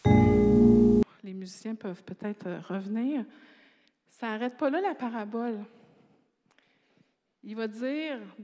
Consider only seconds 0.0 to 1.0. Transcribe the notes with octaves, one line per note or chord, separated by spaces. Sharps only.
A#1 G#3 G#4
A#2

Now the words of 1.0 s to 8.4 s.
les musiciens peuvent peut-être revenir, ça n'arrête pas là, la parabole. Il va dire,